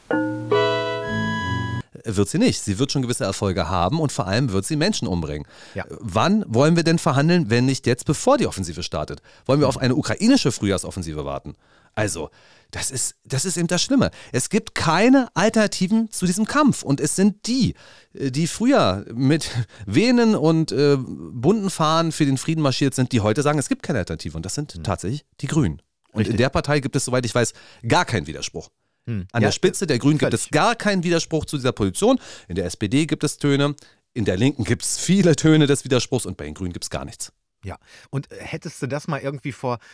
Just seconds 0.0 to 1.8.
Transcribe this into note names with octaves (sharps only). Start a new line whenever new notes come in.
A#2 D#4 C5
G#4 B4 E5
A1 A3 B5 G#6
F#2 A#2